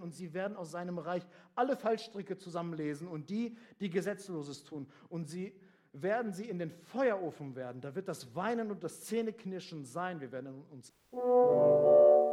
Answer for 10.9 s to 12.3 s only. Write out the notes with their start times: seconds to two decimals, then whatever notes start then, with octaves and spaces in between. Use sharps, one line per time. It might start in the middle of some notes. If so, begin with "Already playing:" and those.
11.14 B3
11.44 G2 B2 D3
11.80 A#3 F#4 A4 C5 D5